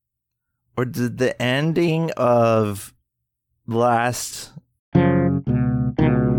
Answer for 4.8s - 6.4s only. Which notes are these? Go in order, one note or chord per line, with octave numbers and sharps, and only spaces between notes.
F#2 C#3 F3
C#2 B2
C#2 B2 D#3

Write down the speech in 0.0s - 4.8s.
Or did the ending of last